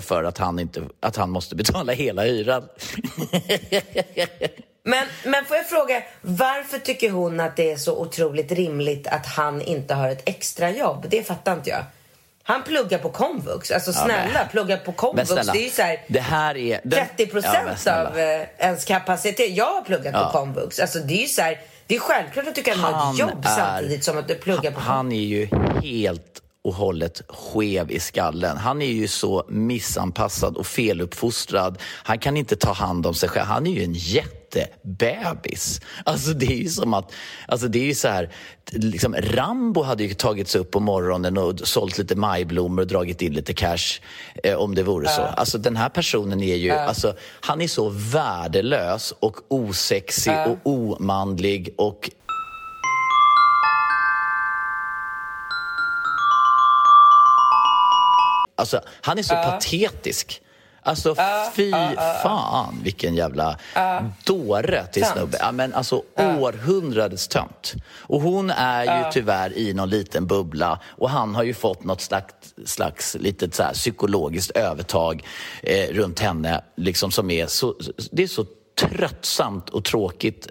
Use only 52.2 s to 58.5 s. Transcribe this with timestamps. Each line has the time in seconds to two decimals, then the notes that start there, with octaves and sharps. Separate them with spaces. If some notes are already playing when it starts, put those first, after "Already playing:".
52.29 E6 E7
52.84 C6 C7
53.10 D6
53.37 F6
53.63 A5 A6
53.90 G6
55.51 F6
55.78 F6
56.05 E6
56.18 D6
56.31 C6
56.45 C6
56.58 D6
56.85 D6
57.11 C6
57.26 C6
57.38 B5
57.52 A5
57.65 B5
57.92 B5
58.14 B5
58.19 A5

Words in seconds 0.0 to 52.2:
för att han, inte, att han måste betala hela hyran. Men, men får jag fråga, varför tycker hon att det är så otroligt rimligt att han inte har ett extrajobb? Det fattar inte jag. Han pluggar på komvux. Alltså snälla, ja, plugga på komvux. Snälla, det är ju så här, det här är, den, 30 procent ja, av eh, ens kapacitet. Jag har pluggat ja. på komvux. Alltså det är ju så här, det är självklart att du kan han ha ett jobb är, samtidigt som att du pluggar på komvux. Han är ju helt och hållet skev i skallen. Han är ju så missanpassad och feluppfostrad. Han kan inte ta hand om sig själv. Han är ju en jättebebis. Alltså det är ju som att, alltså det är ju så här, liksom Rambo hade ju tagits upp på morgonen och sålt lite majblommor och dragit in lite cash eh, om det vore så. Alltså den här personen är ju, alltså han är så värdelös och osexig och omanlig och